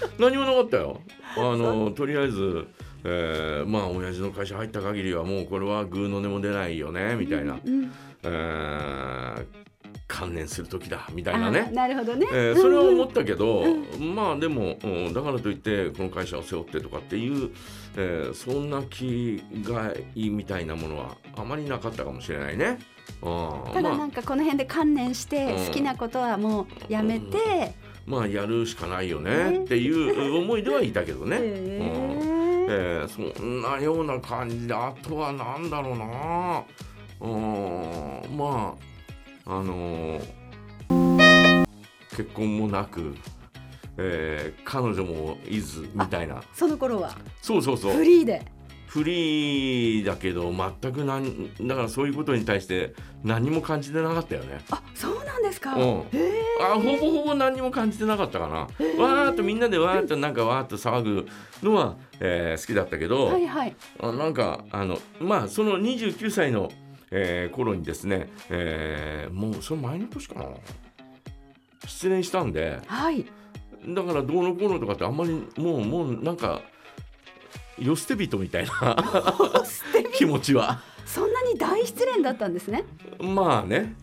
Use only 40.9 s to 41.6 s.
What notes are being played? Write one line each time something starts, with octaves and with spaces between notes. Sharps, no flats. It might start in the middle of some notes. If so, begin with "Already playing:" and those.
Already playing: F3 C4 F4
D#5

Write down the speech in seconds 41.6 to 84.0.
結婚もなく、えー彼女もいずみたいな。その頃は？そうそうそう。フリーで？フリーだけど全く何だからそういうことに対して何も感じてなかったよね。あそうなんですか、うん。へーあほぼほぼ何も感じてなかったかな。わーっとみんなでわーっとなんかわーっと騒ぐのは、えー好きだったけど、はいはい。あなんかあのまあその29歳の、えー頃にですね、えーもうその前の年かな。失恋したんで。はい。だからどうのこうのとかってあんまりもうもうなんかよ捨て人みたいな気持ちはだったんですね。まあね。